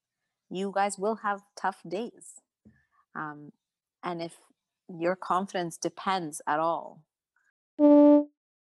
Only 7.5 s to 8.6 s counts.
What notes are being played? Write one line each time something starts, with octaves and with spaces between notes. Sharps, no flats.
D4